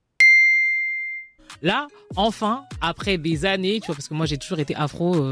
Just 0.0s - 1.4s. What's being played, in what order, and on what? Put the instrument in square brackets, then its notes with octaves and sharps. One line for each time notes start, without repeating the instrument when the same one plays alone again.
[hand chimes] C7